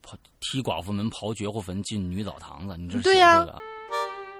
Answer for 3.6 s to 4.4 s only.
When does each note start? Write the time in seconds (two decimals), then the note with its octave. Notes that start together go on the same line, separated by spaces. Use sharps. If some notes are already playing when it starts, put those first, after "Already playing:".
Already playing: A4
3.91 G4 A#4 D5